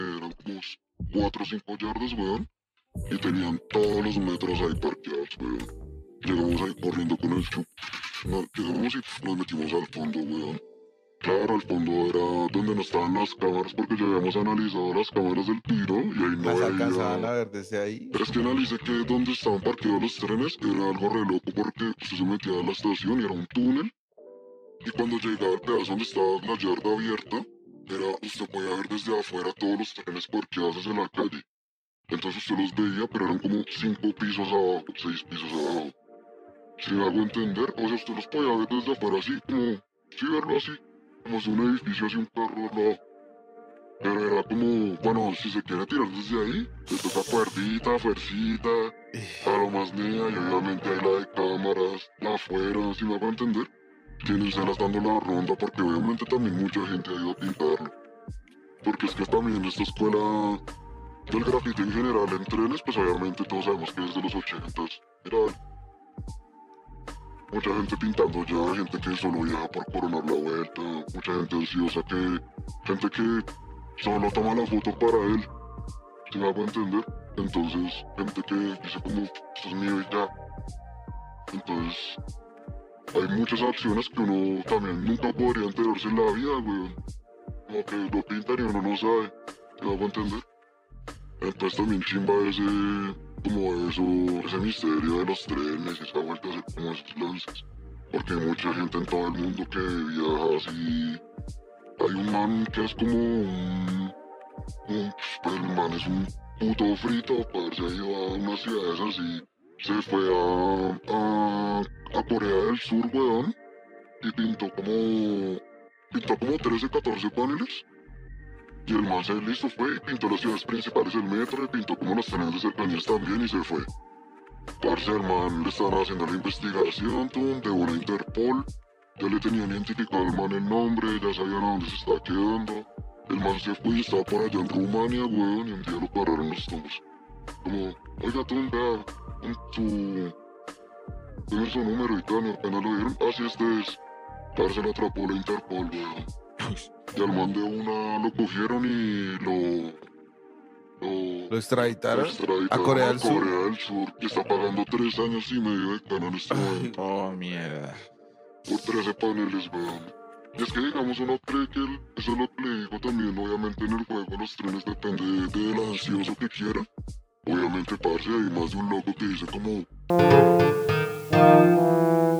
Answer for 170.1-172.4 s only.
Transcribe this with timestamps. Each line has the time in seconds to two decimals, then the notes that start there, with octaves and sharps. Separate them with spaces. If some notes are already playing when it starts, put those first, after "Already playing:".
Already playing: F3
170.19 D3
170.30 C#3
170.59 D3
170.89 D#3
171.32 D#3 F3
171.76 E3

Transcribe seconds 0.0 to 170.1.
eran como 4 o 5 yardas, weón, y tenían todos los metros ahí parqueados, weón. Llegamos ahí corriendo con el chup. No, llegamos y nos metimos al fondo, weón. Claro, al fondo era donde no estaban las cámaras porque ya habíamos analizado las cámaras del tiro y ahí no Las alcanzaban a ver desde ahí. Pero es que analicé que donde estaban parqueados los trenes era algo re loco porque usted se metía a la estación y era un túnel y cuando llegaba al pedazo donde estaba la yarda abierta, era, usted podía ver desde afuera todos los trenes parqueados desde la calle. Entonces usted los veía, pero eran como cinco pisos abajo, seis pisos abajo. Si me hago entender, o sea, usted los podía ver desde afuera así, como, sí, verlo así, como si un edificio, así un carro al lado. Pero era como, bueno, si se quiere tirar desde ahí, le toca cuerdita, fuercita, a lo más niña y obviamente hay la de cámaras, la afuera, si me hago entender. Tienen cenas dando la ronda porque obviamente también mucha gente ha ido a pintarlo. Porque es que también esta escuela del grafiti en general en trenes, pues obviamente todos sabemos que es de los ochentas. Mira, mucha gente pintando ya, gente que solo viaja por coronar la vuelta, mucha gente ansiosa que, gente que solo toma la foto para él. ¿Se me hago entender? Entonces, gente que dice como, esto es mío y ya. Entonces, hay muchas acciones que uno también nunca podría enterarse en la vida, weón. Como que lo pintan y uno no sabe. ¿Me hago entender? Entonces también chimba ese, como eso, ese misterio de los trenes esa vuelta a hacer como esos lances. Porque hay mucha gente en todo el mundo que viaja así. Hay un man que es como un, un pues, el man es un puto frito, para se ha ido a unas ciudades así. Se fue a, a, a Corea del Sur, weón, y pintó como, pintó como 13, 14 paneles. Y el man se listo fue pintó las ciudades principales del metro y pintó como los trenes de cercanías también y se fue. Parce, el man le estaban haciendo la investigación, tum, de una Interpol. Ya le tenían identificado al man el nombre, ya sabían a dónde se estaba quedando. El man se fue y estaba por allá en Rumania, weón, y un día lo pararon los tumbos. Como, oiga, tum, vea, su... Debe su número y tal, apenas lo vieron, así este es. Parce, lo atrapó la Interpol, weón. Y al man de una lo cogieron y lo. Lo, Lo extraditaron lo extraditaron a Corea del a Sur. Corea del Sur, que está pagando tres años y medio de cana en este Oh, mierda. por 13 paneles, weón. Y es que digamos uno cree que el- eso es lo que le digo también, obviamente en el juego los trenes depende de- del ansioso que quiera. Obviamente, parce, hay más de un loco que dice como,